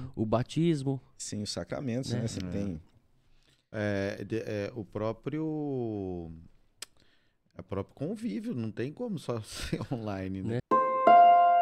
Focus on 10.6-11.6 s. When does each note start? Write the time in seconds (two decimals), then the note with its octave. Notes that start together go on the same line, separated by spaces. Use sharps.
10.71 C5
11.07 F5